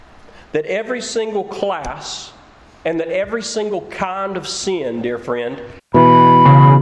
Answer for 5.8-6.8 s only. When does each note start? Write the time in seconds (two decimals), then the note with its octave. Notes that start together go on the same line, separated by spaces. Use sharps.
5.94 B2 E3 B5
6.45 C#3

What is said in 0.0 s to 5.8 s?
that every single class and that every single kind of sin, dear friend,